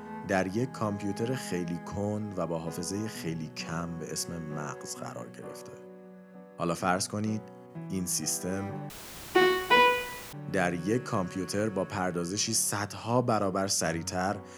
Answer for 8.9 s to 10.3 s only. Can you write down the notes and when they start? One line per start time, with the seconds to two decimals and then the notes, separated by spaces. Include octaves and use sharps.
9.35 F#4
9.71 B4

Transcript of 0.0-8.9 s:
در یک کامپیوتر خیلی کند و با حافظه خیلی کم به اسم مغز قرار گرفته. حالا فرض کنید این سیستم